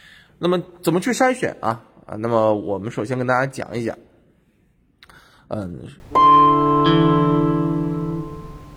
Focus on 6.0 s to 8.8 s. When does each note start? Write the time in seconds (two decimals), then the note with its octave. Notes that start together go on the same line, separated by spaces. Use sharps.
6.15 D3 E4 C6
6.86 E3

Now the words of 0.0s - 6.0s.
那么怎么去筛选啊？啊，那么我们首先跟大家讲一讲。嗯，